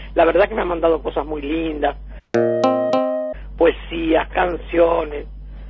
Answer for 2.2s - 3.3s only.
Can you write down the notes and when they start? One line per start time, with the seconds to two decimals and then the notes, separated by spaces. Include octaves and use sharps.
2.34 A#2 D#5
2.64 C4
2.93 C4